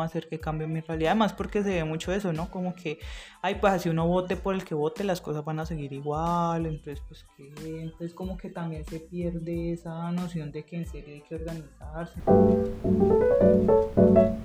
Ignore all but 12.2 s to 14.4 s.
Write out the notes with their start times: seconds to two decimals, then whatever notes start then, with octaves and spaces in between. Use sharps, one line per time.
12.27 G2 F#3 A3 G4 B4
12.84 G2 F#3 A3
13.00 G4
13.10 A4
13.21 B4
13.31 C#5
13.41 G2 F#3 A3 B4 D5
13.68 A4 C#5
13.97 G2 F#3 A3 B4 D5
14.16 C#5 E5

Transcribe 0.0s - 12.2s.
a hacer que cambie mi realidad. Además porque se ve mucho eso, ¿no? Como que, ay, pues así uno vote por el que vote, las cosas van a seguir igual. Entonces, pues que, entonces como que también se pierde esa noción de que en serio hay que organizarse,